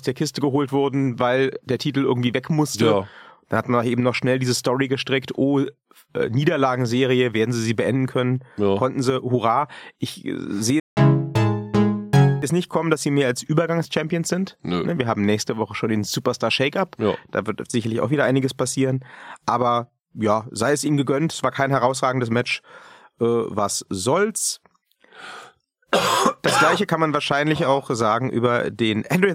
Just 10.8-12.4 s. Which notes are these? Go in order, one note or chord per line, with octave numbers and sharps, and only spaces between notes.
C#3 E3 G#3
A2 G#3 A5
A2 G#3
C#3 F#3 G#5